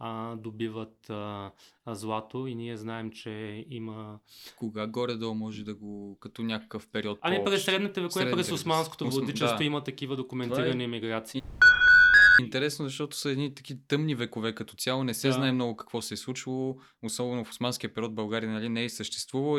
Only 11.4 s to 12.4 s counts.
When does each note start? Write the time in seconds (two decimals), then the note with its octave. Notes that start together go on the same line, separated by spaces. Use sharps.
11.62 F#6
11.88 G6
12.14 G#6